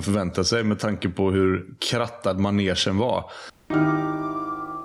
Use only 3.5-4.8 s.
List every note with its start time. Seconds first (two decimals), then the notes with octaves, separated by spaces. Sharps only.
3.70 G#1 D#4 E4 G4 D6 F6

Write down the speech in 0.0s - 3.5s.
förvänta sig med tanke på hur krattad manegen var.